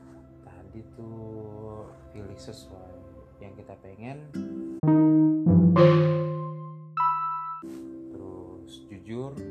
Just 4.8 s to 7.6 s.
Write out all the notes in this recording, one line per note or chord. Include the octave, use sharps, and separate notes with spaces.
D#3 D#4
G2 E3 F3
D#3 F4 C5 C6
B5 E6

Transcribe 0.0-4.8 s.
tuh pilih sesuai yang kita pengen.